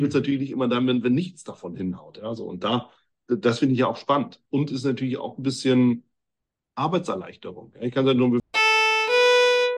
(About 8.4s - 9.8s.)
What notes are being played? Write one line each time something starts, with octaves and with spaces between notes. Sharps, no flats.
A4
B4